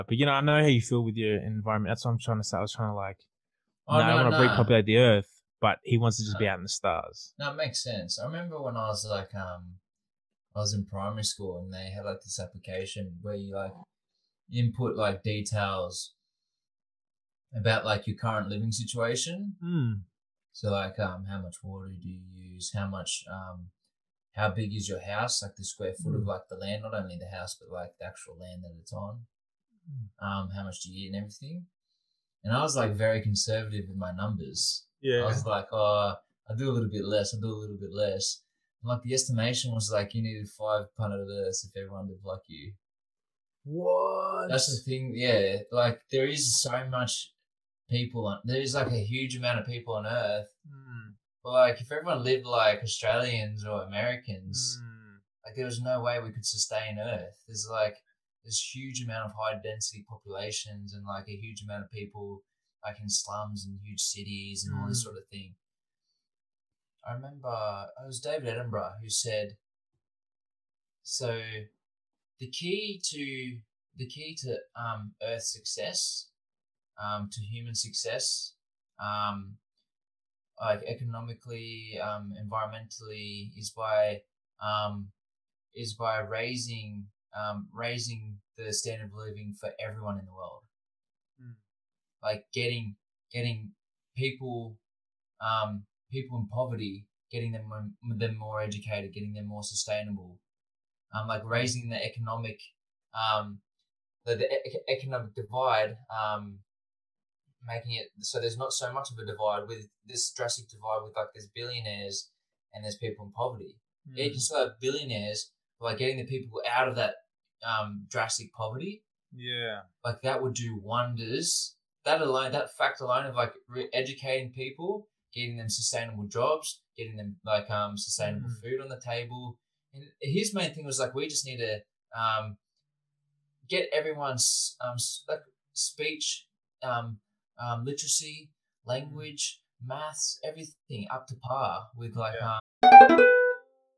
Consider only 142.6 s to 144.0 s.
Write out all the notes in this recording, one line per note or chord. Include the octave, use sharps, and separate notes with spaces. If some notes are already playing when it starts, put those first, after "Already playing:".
F#5
G5
C5
E4
B4